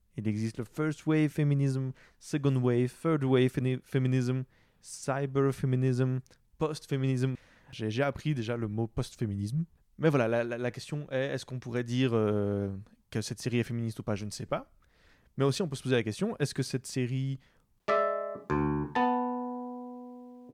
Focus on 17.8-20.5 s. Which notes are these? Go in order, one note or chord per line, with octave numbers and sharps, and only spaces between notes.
G#3 D5 E5
D2
B3 A5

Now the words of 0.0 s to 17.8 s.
Il existe le first wave feminism, second wave, third wave feni- feminism, cyber feminism, post feminism. J'ai appris déjà le mot post féminisme. Mais voilà, la, la- question est est-ce qu'on pourrait dire euh, que cette série est féministe ou pas? Je ne sais pas. Mais aussi, on peut se poser la question est-ce que cette série